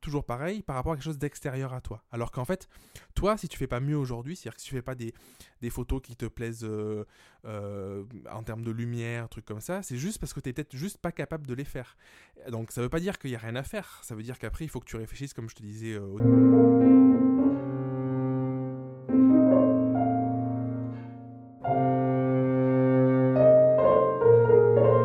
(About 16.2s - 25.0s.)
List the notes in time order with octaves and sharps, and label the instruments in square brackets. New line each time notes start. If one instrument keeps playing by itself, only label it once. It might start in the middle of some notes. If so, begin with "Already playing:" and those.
Already playing: [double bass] A#2 [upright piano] A#3 C4
[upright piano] C4
A#3
C4
C4
[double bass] C3 [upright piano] C#4
[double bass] A#2 [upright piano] C4
[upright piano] D#4
C5
C#5
F5
[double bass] C3 [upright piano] F5
[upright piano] D#5
C5
C#5
C5
[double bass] A#2 [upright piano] A#4
[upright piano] A#4
G#4
C#5
C5